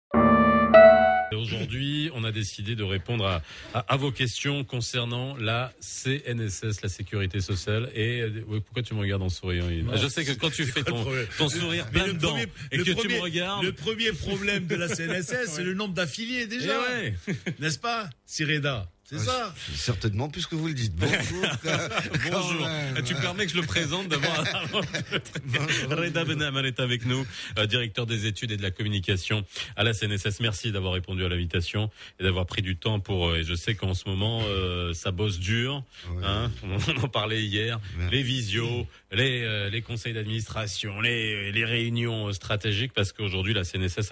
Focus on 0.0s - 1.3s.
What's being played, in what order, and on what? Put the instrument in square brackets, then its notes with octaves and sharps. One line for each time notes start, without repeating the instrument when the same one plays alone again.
[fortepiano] D#2 A2 [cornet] D5
[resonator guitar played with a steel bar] E5 [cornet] F#5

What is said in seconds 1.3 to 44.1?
aujourd'hui, on a décidé de répondre à, à, à vos questions concernant la CNSS, la sécurité sociale. Et euh, ouais, pourquoi tu me regardes en souriant Non, Je sais que quand tu fais ton, sourire plein premier- et que tu me regardes, Le premier problème de la CNSS, c'est le nombre d'affiliés déjà. Eh ouais. N'est-ce pas, Sireda C'est Ah, ça c'est- Certainement, puisque vous le dites. Bonjour. Bonjour. Tu permets que je le présente d'abord Reda Benhamar est avec nous, euh, directeur des études et de la communication à la CNSS. Merci d'avoir répondu à l'invitation et d'avoir pris du temps pour. euh, et je sais qu'en ce moment, euh, ça bosse dur. Hein, on en parlait hier. Les visios, les euh, les conseils d'administration, les les réunions stratégiques, parce qu'aujourd'hui la CNSS